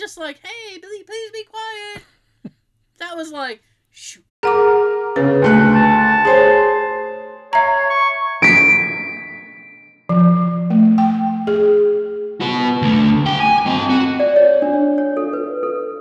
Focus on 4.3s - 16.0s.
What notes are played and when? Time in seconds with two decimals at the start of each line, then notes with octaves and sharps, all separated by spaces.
4.43 G#4 A#4 F#5 D6
5.16 C#3 G#4 B4
5.42 D2 A3 F#6
5.75 A5
6.25 G#4 C5 C#5
7.53 C#5 E5 A#5
7.90 C#6
8.42 B6 D7
10.09 F3
10.70 A3
10.98 G5
11.47 G#4
12.41 F#4 B4
12.82 D2 A3
13.26 F#4 G5
13.40 G#5
13.66 C4 D#5
13.89 F#4
14.20 D5
14.36 C#5
14.62 D4
14.74 C#5
14.98 C#5
15.17 A4
15.33 B4
15.63 A4